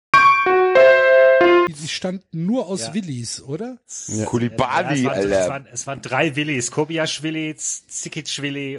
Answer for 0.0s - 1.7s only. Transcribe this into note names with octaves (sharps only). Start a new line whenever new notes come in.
C#6 G6 D7
F#4
C5 E5
F4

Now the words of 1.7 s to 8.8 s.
die, die standen nur aus Ja. Willis, oder? Kulibali, ja, es, waren, es, Alter. waren, es waren drei Willis, Kobiaschwili, Zikitschwili